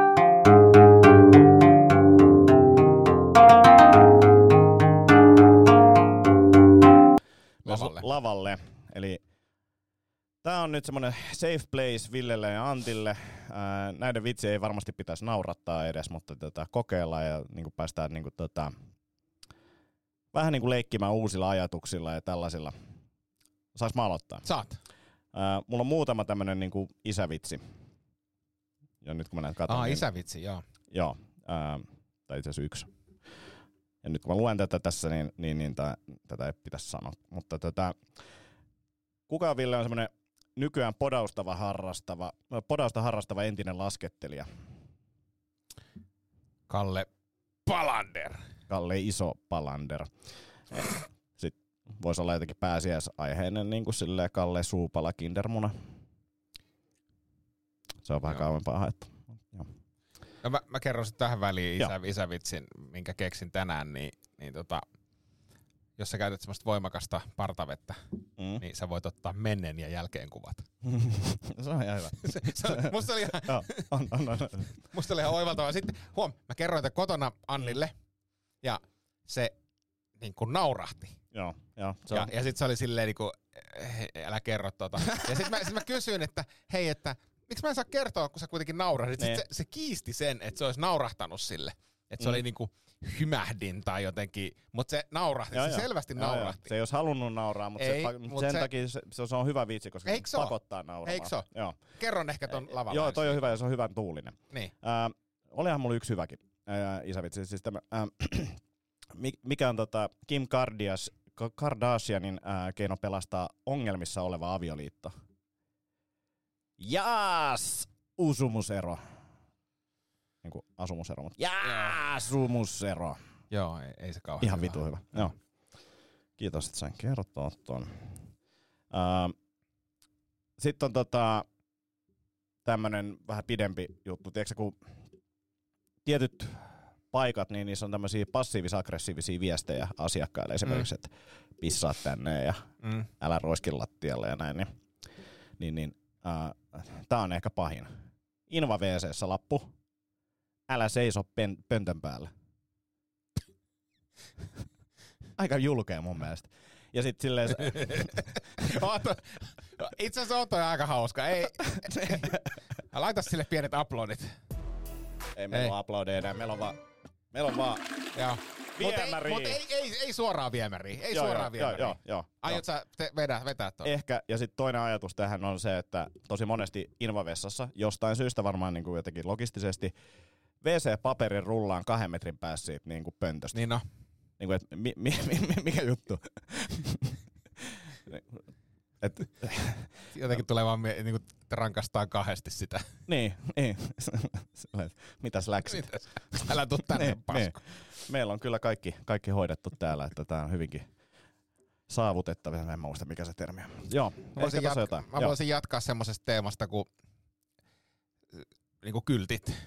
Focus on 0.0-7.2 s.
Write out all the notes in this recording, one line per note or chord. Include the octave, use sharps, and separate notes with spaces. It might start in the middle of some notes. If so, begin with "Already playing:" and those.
Already playing: G4
F3
G#2
G#2
G2 G4
D3
F3
G2
F2
C3
D#3
F2
F3 A#3
A#3
F3 C4
D#4
G#2
G#2
D#3
D#3
G#2 D4
G#2
F3 A#3
F3
G2
G2
F3 C4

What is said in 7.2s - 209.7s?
Lavalle. lavalle. Eli Tämä on nyt semmoinen safe place Villelle ja Antille. Ää, näiden vitsi ei varmasti pitäisi naurattaa edes, mutta tota, kokeillaan ja niin päästään niin kuin, tota, vähän niin kuin leikkimään uusilla ajatuksilla ja tällaisilla. Saanko mä aloittaa? Saat. Ää, mulla on muutama tämmöinen niin kuin isävitsi. Ja nyt kun mä näet katson, Ah, niin, isävitsi, joo. Joo, ää, tai itse asiassa yksi. Ja nyt kun mä luen tätä tässä, niin, niin, niin tää, tätä ei pitäisi sanoa. Mutta tota, kuka Ville on semmoinen nykyään podaustava harrastava, podausta harrastava entinen laskettelija? Kalle Palander. Kalle Iso Palander. Sitten voisi olla jotenkin pääsiäisaiheinen niin kuin silleen Kalle Suupala Kindermuna. Se on vähän Joo. kauempaa haettu. Joo. No mä, mä kerron sitten tähän väliin isä, isävitsin, minkä keksin tänään, niin, niin tota, jos sä käytät semmoista voimakasta partavettä, Mm. niin sä voit ottaa menneen ja jälkeen kuvat. Se on ihan hyvä. Se, se, on- musta, oli ihan, Joo, on, on, on. musta oli ihan oivaltavaa. Sitten huom, mä kerroin tätä kotona Annille, ja se niin kuin naurahti. Joo, joo. Se ja, ja sitten se oli silleen niin kuin, älä kerro tota. Ja sitten mä, sit mä kysyin, että hei, että miksi mä en saa kertoa, kun sä kuitenkin naurahdit. Sitten Niin. se, se, kiisti sen, että se olisi naurahtanut sille. Että se Mm. oli niinku hymähdin tai jotenkin, mutta se naurahti, Joo, se joo. selvästi Joo, joo. naurahti. Se ei olisi halunnut nauraa, mutta Ei, se, mut sen se- takia se, se, on hyvä vitsi, koska Eikö se pakottaa nauramaan. Eikö se oo? Joo. Kerron ehkä ton lavalla. Joo, toi on hyvä ja se on hyvän tuulinen. Niin. Ää, olihan mulla yksi hyväkin ää, isävitsi. Siis tämä, mi- mikä on tota Kim Kardias, Kardashianin ää, keino pelastaa ongelmissa oleva avioliitto? Jaas! Usumusero. Niin kuin asumusero, mutta jaasumusero. Joo, ei, ei se kauhean Ihan hyvä. vitu hyvä. Joo. Kiitos, että sain kertoa tuon. Uh, Sitten on tota, tämmöinen vähän pidempi juttu. Tiedätkö, kun tietyt paikat, niin niissä on tämmöisiä passiivis-aggressiivisia viestejä asiakkaille. Esimerkiksi, että pissaa tänne ja Mm. älä roiski lattialle ja näin. Niin, niin, niin tämä on ehkä pahin. Inva WCssä lappu. Älä seiso pen, pöntön päällä. Aika julkea mun mielestä. Ja sitten silleen, itse asiassa on toi aika hauska. Ei, laita sille pienet aplodit. ei meillä Ei. ole uploadeja enää, meillä on vaan, meillä on vaan Joo. Mutta ei, mut ei, ei, ei, suoraan viemäriin. Ei Joo, suoraan joo, viemäriin. joo, joo, joo. Aiot sä te, vedä, vetää tuon? Ehkä, ja sitten toinen ajatus tähän on se, että tosi monesti invavessassa, jostain syystä varmaan niin kuin jotenkin logistisesti, WC-paperin rullaan kahden metrin päässä siitä niin kuin pöntöstä. Niin no. Niin kuin, että mi, mi, mi, mi, mikä juttu? Et, Jotenkin tulee vaan mie- niin kuin rankastaa kahdesti sitä. niin, niin. Mitäs läksit? Mitäs? Älä tuu tänne, Niin, niin. Meillä on kyllä kaikki, kaikki hoidettu täällä, että tämä on hyvinkin saavutettavissa. En muista, mikä se termi on. Joo, voisin, jatka- jotain. mä Joo, voisin jatkaa semmoisesta teemasta kuin, niin kuin kyltit.